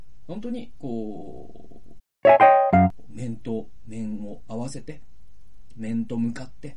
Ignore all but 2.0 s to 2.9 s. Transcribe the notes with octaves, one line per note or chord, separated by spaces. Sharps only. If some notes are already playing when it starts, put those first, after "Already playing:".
C#5 E5 G#5
C#5 D#5 G5 C6
F#2 F5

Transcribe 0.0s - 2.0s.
本当に、こ